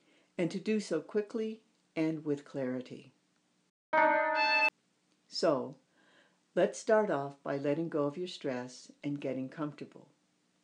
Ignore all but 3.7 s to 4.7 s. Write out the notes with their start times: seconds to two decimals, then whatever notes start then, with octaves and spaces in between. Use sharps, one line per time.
3.93 D4 D#4
4.36 A5